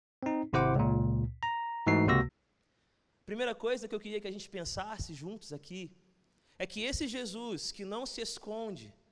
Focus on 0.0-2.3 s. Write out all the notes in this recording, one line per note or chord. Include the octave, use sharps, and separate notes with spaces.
C4 D#4
G#1 C3 E4 C5 F#5 D6
C#2 A#2
A#5
G#2 E3 A3 D#4 F#4 C7
C#2 C3 A#3 F#4 E6 A#6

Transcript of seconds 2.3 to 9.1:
Primeira coisa que eu queria que a gente pensasse juntos aqui é que esse Jesus que não se esconde